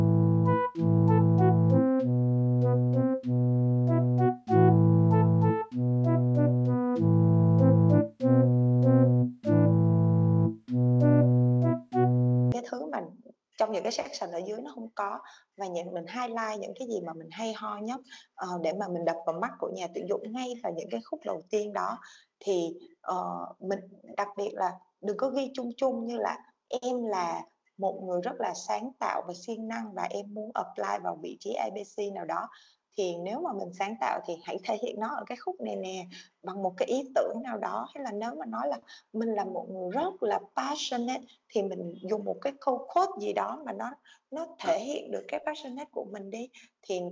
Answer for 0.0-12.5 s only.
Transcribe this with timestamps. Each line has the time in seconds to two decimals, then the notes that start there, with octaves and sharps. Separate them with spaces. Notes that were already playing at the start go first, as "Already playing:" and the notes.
Already playing: A2 E3
0.47 B4
0.77 A2 E3
1.09 A4
1.39 F#4
1.71 C4
2.02 B2
2.63 B3
2.95 C4
3.25 B2
3.88 E4
4.19 F#4
4.50 A2 E3 F#4
5.12 A4
5.43 A4
5.74 B2
6.05 E4
6.36 D4
6.67 B3
6.98 A2 E3
7.60 C4
7.91 D4
8.22 B2 C4
8.84 C4
9.46 A2 E3 D4
10.70 B2
11.01 D4
11.63 E4
11.94 B2 F#4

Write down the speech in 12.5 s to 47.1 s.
cái thứ mà trong những cái section ở dưới nó không có. Và những mình highlight những cái gì mà mình hay ho nhất uh, để mà mình đập vào mắt của nhà tuyển dụng ngay vào những cái khúc đầu tiên đó. Thì uh, mình đặc biệt là đừng có ghi chung chung như là em là một người rất là sáng tạo và siêng năng và em muốn apply vào vị trí ABC nào đó thì nếu mà mình sáng tạo thì hãy thể hiện nó ở cái khúc này nè bằng một cái ý tưởng nào đó. Hay là nếu mà nói là mình là một người rất là passionate thì mình dùng một cái câu quote gì đó mà nó nó thể hiện được cái passionate của mình đi thì